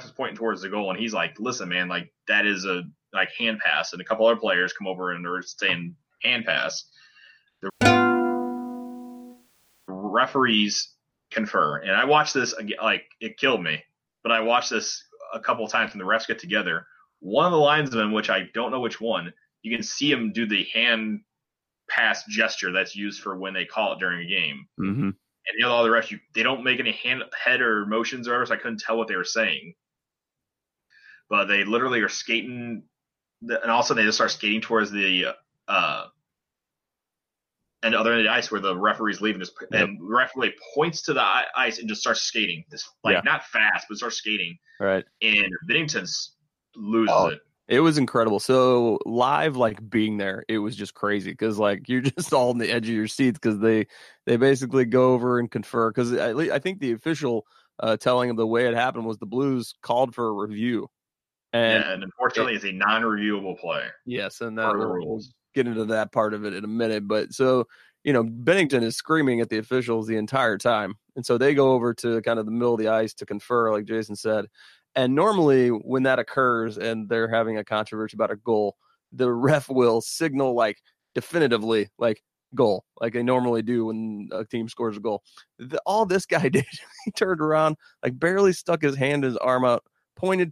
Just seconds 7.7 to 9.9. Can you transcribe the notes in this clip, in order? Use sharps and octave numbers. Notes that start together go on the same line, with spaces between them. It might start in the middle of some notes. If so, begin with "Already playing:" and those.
B3 F4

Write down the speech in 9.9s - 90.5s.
referees confer, and I watched this again, like it killed me, but I watched this a couple times when the refs get together. One of the linesmen, which I don't know which one, you can see him do the hand pass gesture that's used for when they call it during a game. Mm-hmm. And the other other refs, you, they don't make any hand, head or motions or whatever, so I couldn't tell what they were saying. But they literally are skating, the, and all of a sudden they just start skating towards the uh, and the other end of the ice where the referee's leaving. Just, And the referee points to the ice and just starts skating. This like Yeah. not fast, but starts skating. Right. And Binnington loses Oh. it. It was incredible. So live, like being there, it was just crazy because like you're just all on the edge of your seats because they they basically go over and confer because I, I think the official uh, telling of the way it happened was the Blues called for a review, and And, unfortunately, it's a non-reviewable play. yes, and that Per the we'll, we'll rules. Get into that part of it in a minute. But so you know, Binnington is screaming at the officials the entire time, and so they go over to kind of the middle of the ice to confer, like Jason said. And normally, when that occurs and they're having a controversy about a goal, the ref will signal like definitively, like goal like they normally do when a team scores a goal. The, all this guy did, he turned around, like barely stuck his hand, his arm out, pointed